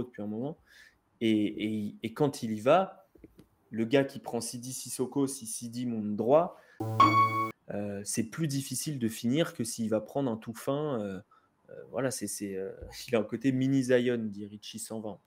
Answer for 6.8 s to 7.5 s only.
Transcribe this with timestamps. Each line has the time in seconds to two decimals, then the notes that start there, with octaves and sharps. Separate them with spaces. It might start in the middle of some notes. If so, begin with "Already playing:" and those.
Already playing: A2
7.00 C#6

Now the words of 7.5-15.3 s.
euh, c'est plus difficile de finir que s'il va prendre un tout fin. Euh, euh, voilà, c'est, il a un côté mini Zion, dit Richie 120.